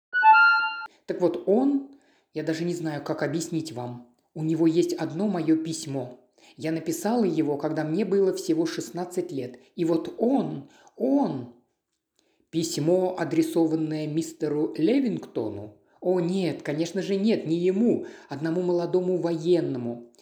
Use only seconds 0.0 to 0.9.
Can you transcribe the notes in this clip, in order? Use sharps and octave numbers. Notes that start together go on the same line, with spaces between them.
F#6
A5
F6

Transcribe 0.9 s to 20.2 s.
Так вот он, я даже не знаю, как объяснить вам, у него есть одно мое письмо. Я написала его, когда мне было всего 16 лет. И вот он, он... Письмо, адресованное мистеру Левингтону? О, нет, конечно же нет, не ему, одному молодому военному.